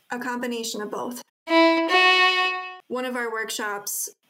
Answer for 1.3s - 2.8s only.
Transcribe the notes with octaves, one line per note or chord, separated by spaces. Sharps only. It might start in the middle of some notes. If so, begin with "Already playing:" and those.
E4
F#4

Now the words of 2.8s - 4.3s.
One of our workshops